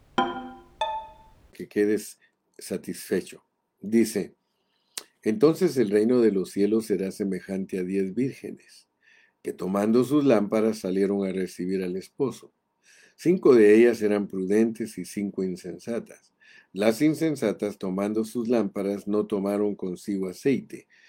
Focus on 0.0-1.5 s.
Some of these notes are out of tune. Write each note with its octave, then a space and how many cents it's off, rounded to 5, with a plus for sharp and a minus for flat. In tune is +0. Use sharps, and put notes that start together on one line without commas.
B3 +30 F4 +0 G5 +0
D#5 +15 A5 +0